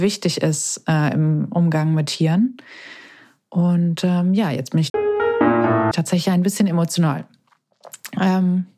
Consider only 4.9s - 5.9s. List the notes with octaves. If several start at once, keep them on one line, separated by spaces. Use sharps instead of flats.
G#4
A#4
A#2
A2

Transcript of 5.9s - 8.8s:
tatsächlich ein bisschen emotional. Ähm,